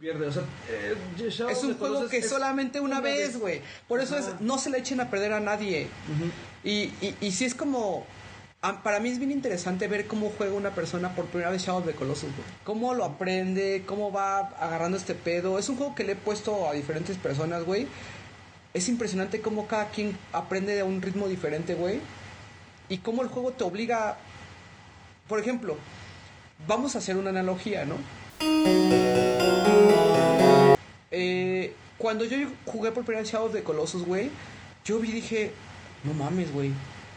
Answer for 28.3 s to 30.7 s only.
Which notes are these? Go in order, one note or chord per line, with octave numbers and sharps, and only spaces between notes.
D#4
F#3
B2
B2
F#3 F4
G#3
E3 A3
C3
C#3 F#3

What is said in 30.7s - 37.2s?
Eh, cuando yo jugué por primera vez Shadow the Colossus, güey, yo vi y dije, no mames, güey.